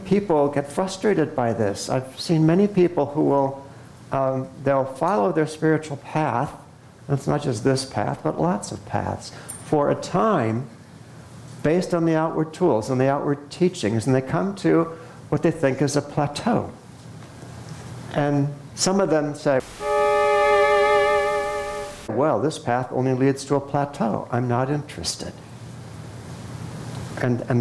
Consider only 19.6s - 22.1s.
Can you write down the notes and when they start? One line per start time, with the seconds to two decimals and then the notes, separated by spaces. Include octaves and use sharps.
19.83 G#4 D5